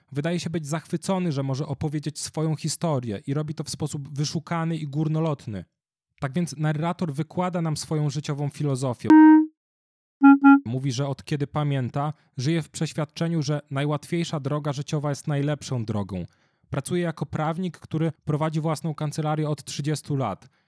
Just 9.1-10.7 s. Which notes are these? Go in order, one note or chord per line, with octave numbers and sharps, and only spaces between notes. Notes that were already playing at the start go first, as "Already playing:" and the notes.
Already playing: D#4
C#4
C#4